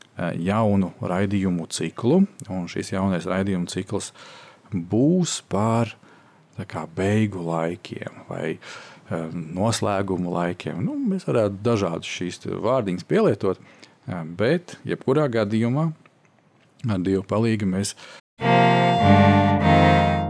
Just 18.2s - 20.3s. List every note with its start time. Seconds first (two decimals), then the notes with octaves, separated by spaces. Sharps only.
18.41 C3 F3 A#3 F5
19.01 G2 D3 G#3 D4
19.61 F2 D#3 G#3 C4 D#4 F5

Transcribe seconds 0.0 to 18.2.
jaunu raidījumu ciklu. Šis jaunais raidījumu cikls būs par kā, beigu laikiem vai noslēgumu laikiem. Nu, mēs varētu dažādas šīs vārdiņas pielietot, bet jebkurā gadījumā ar Dievu palīdzību mēs